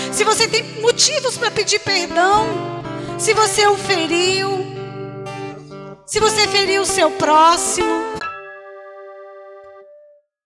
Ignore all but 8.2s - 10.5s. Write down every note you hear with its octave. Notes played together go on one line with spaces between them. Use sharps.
G4 D5 E6 G#6 E7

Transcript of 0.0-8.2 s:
Se você tem motivos para pedir perdão, se você o feriu, se você feriu o seu próximo,